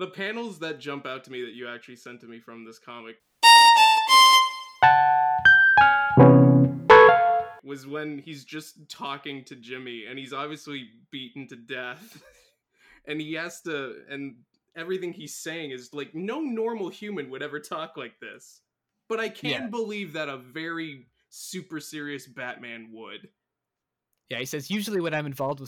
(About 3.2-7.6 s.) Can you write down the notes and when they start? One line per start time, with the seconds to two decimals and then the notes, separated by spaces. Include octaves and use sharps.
3.43 A#5
3.77 A5
4.09 C6
4.83 F#5 A5
5.45 G6
5.77 G#5 F6
6.17 C3 E3 B3 C#4
6.90 A4 B4 C#6 G#6
7.09 F5